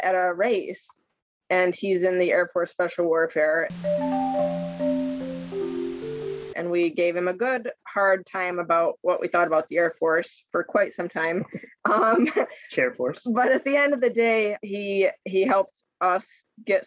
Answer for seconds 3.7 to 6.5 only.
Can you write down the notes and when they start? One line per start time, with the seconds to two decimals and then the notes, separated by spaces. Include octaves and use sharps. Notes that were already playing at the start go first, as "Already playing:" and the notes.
Already playing: F3
3.84 D5
3.98 C4 A5
4.12 G5
4.34 D5
4.39 F3 F5
4.80 C4 D5
5.20 F3 C5
5.52 G4
5.61 C4 F4
6.02 D3 A4
6.22 G4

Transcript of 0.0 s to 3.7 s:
at a race, and he's in the Air Force Special Warfare,